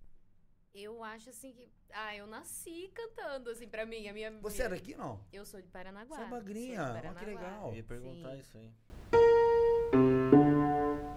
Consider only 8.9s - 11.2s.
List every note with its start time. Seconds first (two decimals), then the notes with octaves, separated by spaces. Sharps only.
9.13 A#4
9.93 C3
10.32 D3